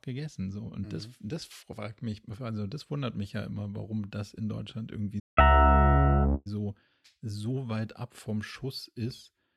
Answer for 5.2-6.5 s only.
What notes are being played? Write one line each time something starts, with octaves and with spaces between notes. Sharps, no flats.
C#2 E5 F#5 A#5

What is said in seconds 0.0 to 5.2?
gegessen. So. Und mhm. das, das fragt mich, also das wundert mich ja immer, warum das in Deutschland irgendwie